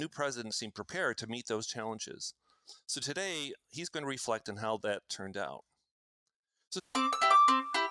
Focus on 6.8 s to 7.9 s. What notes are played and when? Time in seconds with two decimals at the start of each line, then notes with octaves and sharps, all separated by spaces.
6.95 C4 D6
7.13 E6
7.21 E4 G4
7.30 D6
7.48 C4
7.74 E4 G4